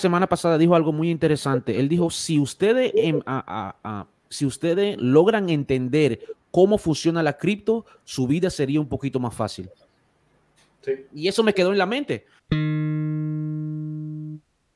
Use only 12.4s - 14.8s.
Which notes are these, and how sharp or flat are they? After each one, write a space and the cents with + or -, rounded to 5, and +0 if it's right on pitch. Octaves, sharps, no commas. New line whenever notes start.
D#3 -25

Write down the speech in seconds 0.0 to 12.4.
semana pasada, dijo algo muy interesante. Él dijo, si ustedes, em, si ustedes logran entender cómo funciona la cripto, su vida sería un poquito más fácil. Y eso me quedó en la mente,